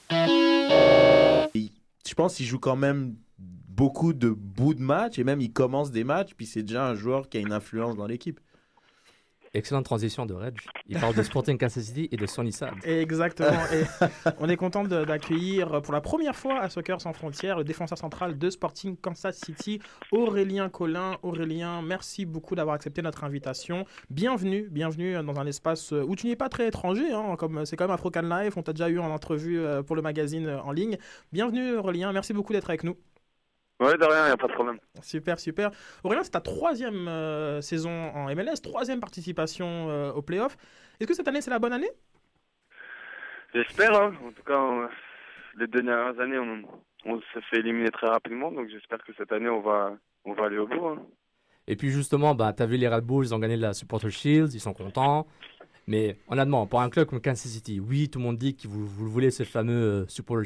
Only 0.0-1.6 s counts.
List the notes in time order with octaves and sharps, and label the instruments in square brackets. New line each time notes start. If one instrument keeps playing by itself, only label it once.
[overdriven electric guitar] E3 [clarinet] E5
[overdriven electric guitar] C#4 [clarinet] E4
[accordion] D2 C3 D#3 [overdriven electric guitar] D#4 A4 [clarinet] C#5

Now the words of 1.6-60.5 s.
il- je pense qu'il joue quand même beaucoup de bouts de match et même il commence des matchs, puis c'est déjà un joueur qui a une influence dans l'équipe. Excellente transition de Reg. Il parle de Sporting Kansas City et de Sonny Sad. Exactement. Et on est content d'accueillir pour la première fois à Soccer sans frontières le défenseur central de Sporting Kansas City, Aurélien Collin. Aurélien, merci beaucoup d'avoir accepté notre invitation. Bienvenue, bienvenue dans un espace où tu n'es pas très étranger, hein, comme c'est quand même Afrocan Live. On t'a déjà eu en entrevue euh, pour le magazine euh, en ligne. Bienvenue Aurélien, merci beaucoup d'être avec nous. Ouais, de rien, y a pas de problème. Super, super. Aurélien, c'est ta troisième euh, saison en MLS, troisième participation euh, au playoff. Est-ce que cette année c'est la bonne année? J'espère, hein. En tout cas, on- les dernières années, on, on se fait éliminer très rapidement, donc j'espère que cette année, on va, on va aller au bout. Hein. Et puis justement, bah, t'as vu les Red Bulls, ils ont gagné la Supporter Shield, ils sont contents. Mais honnêtement, pour un club comme Kansas City, oui, tout le monde dit que vous, vous voulez ce fameux euh, Supporter